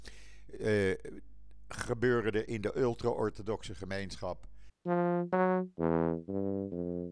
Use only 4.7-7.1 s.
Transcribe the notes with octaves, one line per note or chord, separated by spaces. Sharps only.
F3
F#3
E2
G2
F2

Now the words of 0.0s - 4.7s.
Uh, in de ultra-orthodoxe gemeenschap